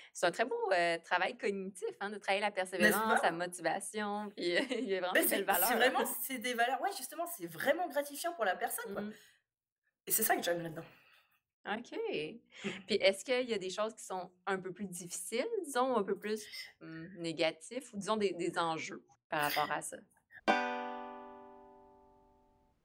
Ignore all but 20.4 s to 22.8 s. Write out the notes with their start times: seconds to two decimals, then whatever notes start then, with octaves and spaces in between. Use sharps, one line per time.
20.48 B3 D4 G4